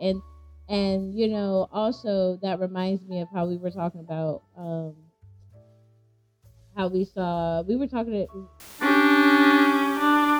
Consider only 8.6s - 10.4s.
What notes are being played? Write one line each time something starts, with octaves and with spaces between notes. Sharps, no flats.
C#4 D4 G4
D4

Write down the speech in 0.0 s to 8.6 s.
And and you know also that reminds me of how we were talking about um how we saw we were talking